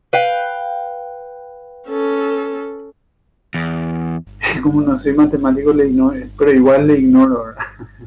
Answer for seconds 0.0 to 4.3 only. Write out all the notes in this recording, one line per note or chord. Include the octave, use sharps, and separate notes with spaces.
B4 F5 G5
C#4 A4
E2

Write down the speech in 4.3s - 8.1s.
como no soy matemático le ignoro, pero igual le ignoro. ¿verdad?